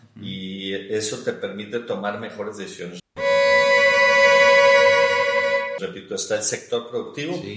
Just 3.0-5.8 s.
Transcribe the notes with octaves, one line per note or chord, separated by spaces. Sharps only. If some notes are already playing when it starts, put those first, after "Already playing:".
B4 C#5